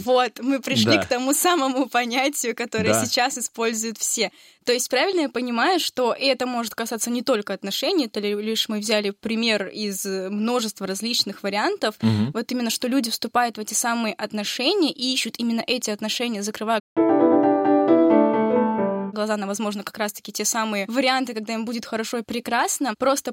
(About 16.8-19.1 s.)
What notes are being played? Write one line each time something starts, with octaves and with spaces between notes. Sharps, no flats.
E4 A4
D4 G4
B3 E4
D4 G4
D4 G4
D4 G4
B3 E4
A3 D4
A3
B3
A3
G3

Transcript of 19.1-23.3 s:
глаза на, возможно, как раз-таки те самые варианты, когда им будет хорошо и прекрасно, просто